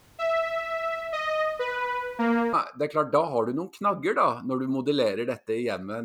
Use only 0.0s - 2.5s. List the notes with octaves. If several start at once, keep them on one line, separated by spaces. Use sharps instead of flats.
E5
D#5
B4
A#3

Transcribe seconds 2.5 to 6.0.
det er klart, da har du noen knagger da, når du modellerer dette i hjemmet,